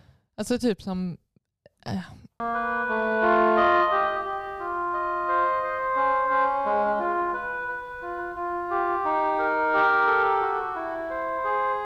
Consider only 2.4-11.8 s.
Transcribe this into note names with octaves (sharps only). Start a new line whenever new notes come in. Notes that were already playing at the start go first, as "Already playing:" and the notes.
Already playing: A#3
B4
A3
F4
D#5
G4
G4
F4
D#5
C5
C5
C#4
C#4
G#3
F4
B4
B4
F4
F4
G4
D#4
A#4
G4
A4
F#4
E4
C5
G#4